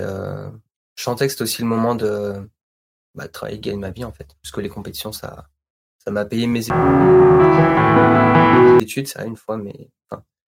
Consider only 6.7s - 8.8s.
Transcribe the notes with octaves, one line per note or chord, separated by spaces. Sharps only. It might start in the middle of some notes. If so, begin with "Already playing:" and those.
Already playing: E1 D#2 F#3
C#3
F#3
D#2
E4
E3
A2
B3
E4
E3
B2